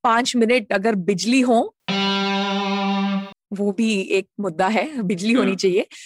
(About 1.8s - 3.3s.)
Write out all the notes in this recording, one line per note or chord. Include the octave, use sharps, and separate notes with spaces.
G3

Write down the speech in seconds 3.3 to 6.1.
वो भी एक मुद्दा है बिजली होनी हाँ। चाहिए